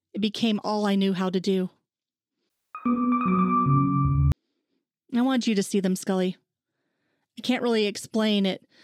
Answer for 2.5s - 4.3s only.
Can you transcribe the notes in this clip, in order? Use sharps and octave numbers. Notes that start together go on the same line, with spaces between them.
D#6
B3 D6
D6
D#6
F#3 D6
D6
C#3
D#2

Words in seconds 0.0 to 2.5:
It became all I knew how to do.